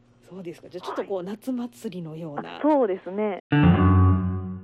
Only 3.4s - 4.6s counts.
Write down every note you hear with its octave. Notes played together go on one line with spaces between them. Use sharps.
D3
F2
F#2